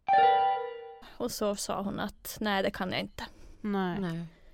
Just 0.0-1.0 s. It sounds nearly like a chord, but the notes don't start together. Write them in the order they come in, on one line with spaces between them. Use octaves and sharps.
G5 D5 A#4 B4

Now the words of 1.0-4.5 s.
och så sa hon att nej det kan jag inte. Nej. Nej.